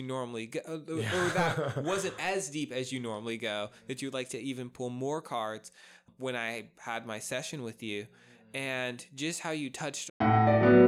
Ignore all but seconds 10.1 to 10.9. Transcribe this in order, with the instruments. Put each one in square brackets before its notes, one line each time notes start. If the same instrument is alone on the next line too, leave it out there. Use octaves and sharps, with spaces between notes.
[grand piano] A2 F#5
D5
F#3 B3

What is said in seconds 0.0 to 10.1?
you normally go, uh, or that wasn't as deep as you normally go. That you'd like to even pull more cards. When I had my session with you, and just how you touched